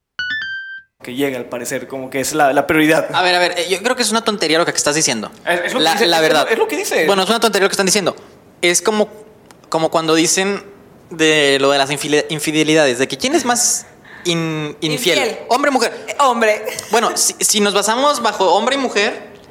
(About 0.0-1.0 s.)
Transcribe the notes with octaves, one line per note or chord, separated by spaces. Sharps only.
F#6
A6
G6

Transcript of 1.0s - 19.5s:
que llega al parecer, como que es la, la prioridad. A ver, a ver, eh, yo creo que es una tontería lo que estás diciendo. Es- es lo que la, dice- la verdad. es lo que dice. Bueno, es una tontería lo que están diciendo. Es como, como cuando dicen de lo de las infide- infidelidades, de que quién es más in- infiel, Infiel. hombre o mujer. Eh, Hombre. Bueno, si, si nos basamos bajo hombre y mujer,